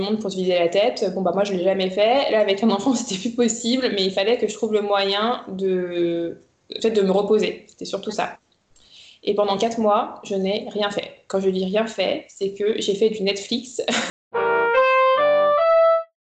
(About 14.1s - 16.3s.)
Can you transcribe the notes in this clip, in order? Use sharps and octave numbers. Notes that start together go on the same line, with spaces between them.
A2 E3 G3 A#4
C5
G2 D3 G3 D5
E5